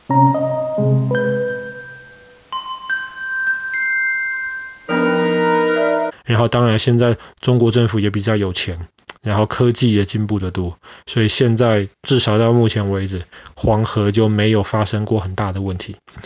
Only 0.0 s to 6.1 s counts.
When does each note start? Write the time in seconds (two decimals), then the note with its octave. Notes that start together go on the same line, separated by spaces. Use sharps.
0.09 C3 C#4 A#5
0.35 D#5
0.78 C3 G#3
1.11 B4 G6
2.53 C6
2.90 G6
3.47 G6
3.74 C7
4.89 F3 B3 D4 D#4 A#4 B4
5.76 D5 E5